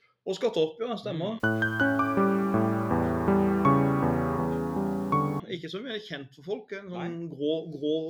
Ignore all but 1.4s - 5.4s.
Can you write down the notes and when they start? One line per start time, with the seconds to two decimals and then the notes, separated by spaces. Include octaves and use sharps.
1.43 A2 F#6
1.62 G6
1.80 C#4 F#6
1.99 D6
2.17 G3
2.54 A2
2.91 E2
3.28 G3
3.65 C#3 C#6
4.02 E2
4.38 E2
4.76 G3
5.12 D3 C#6